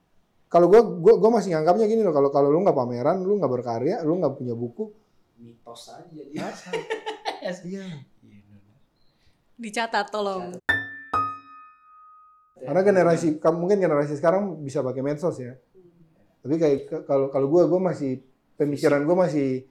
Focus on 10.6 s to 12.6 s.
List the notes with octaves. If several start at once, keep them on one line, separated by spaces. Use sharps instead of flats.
A6
D#6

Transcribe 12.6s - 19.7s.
Karena generasi kamu mungkin generasi sekarang bisa pakai medsos ya. Tapi kayak kalau kalau gue gue masih pemikiran gue masih